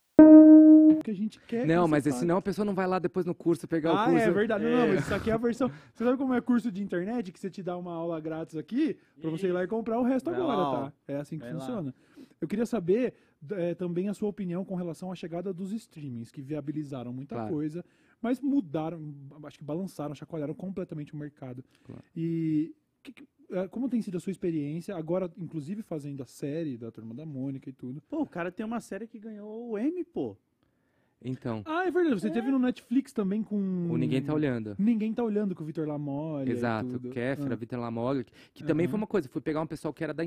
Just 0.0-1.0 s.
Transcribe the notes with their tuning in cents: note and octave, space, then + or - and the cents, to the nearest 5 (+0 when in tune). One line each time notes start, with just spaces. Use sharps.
D#4 -5